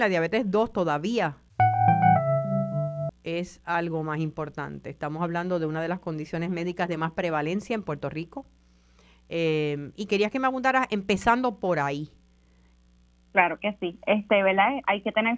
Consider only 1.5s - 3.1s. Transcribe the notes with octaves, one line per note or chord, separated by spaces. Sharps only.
A2 F#5
G5
E3 G3 G5
F#5
C#3 E5
G3
D3